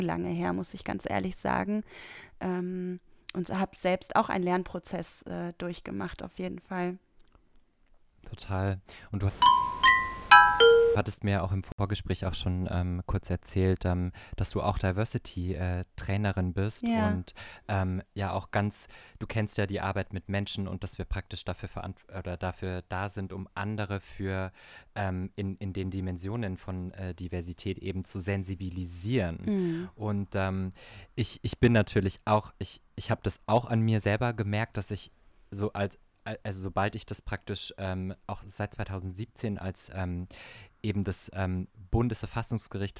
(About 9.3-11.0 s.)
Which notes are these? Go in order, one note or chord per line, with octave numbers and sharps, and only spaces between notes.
B5 C6
C6 A#6 B6
G#5 B5 E6 G6 G#6
A#4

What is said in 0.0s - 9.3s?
lange her, muss ich ganz ehrlich sagen. Ähm, und habe selbst auch einen Lernprozess äh, durchgemacht, auf jeden Fall. Total. Und du